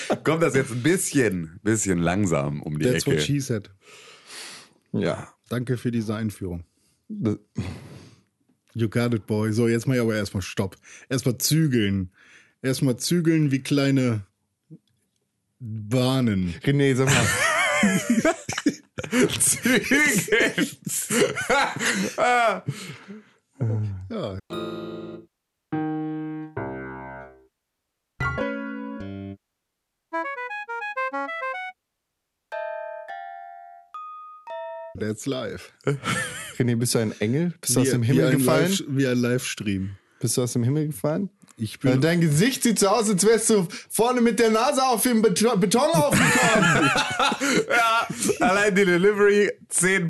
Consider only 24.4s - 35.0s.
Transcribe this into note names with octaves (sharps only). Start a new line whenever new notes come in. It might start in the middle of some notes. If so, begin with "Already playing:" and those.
A1 F2 D#6
D#3
C2
D#2 C3 C#6 F6 B6
A3 C#4 B4 C#5
G2
E4
C#5
B4
G#5
A#4
G#5
C5
C#4
E5
C5
F#5
D#5 E5 A5 G6
F5 G5 A6
D#6
E5 A#5